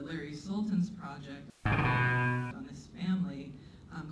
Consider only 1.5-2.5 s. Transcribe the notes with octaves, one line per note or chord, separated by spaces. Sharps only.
G#2
B2
D3
B2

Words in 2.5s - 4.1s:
on his family um,